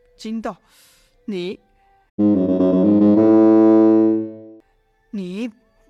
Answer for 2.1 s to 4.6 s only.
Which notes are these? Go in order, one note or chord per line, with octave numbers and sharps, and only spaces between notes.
G#2
F#2
F#2
F#2
F#2
G#2
G#2
A2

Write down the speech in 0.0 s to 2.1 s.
惊道：“你